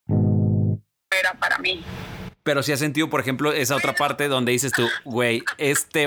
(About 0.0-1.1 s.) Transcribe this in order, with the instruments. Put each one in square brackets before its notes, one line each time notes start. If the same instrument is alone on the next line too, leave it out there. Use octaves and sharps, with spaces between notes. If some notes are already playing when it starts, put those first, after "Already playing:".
[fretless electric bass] G#1 G#2 B2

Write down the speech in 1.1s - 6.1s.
era para mí. Pero si has sentido, por ejemplo, esa otra parte donde dices tú, güey, este